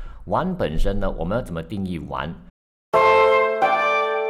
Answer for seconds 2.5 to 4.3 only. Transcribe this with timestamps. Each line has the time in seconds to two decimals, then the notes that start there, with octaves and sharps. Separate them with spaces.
2.94 A3 C5
3.62 D5 G5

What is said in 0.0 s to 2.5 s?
玩本身呢，我们要怎么定义玩？